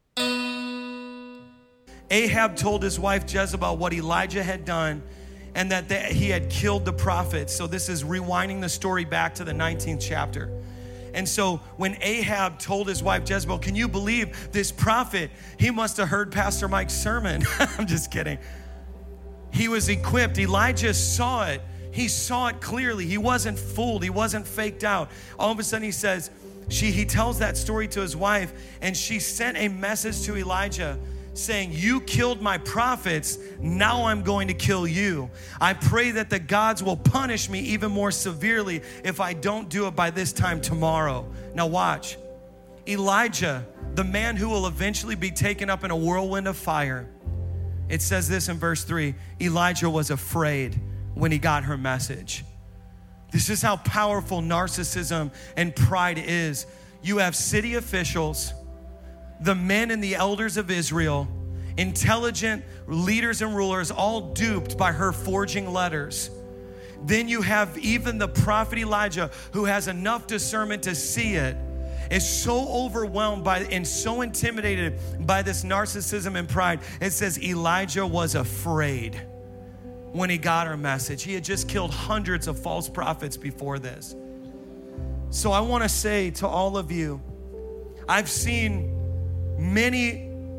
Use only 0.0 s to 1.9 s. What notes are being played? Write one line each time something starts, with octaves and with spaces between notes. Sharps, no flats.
B3 D#5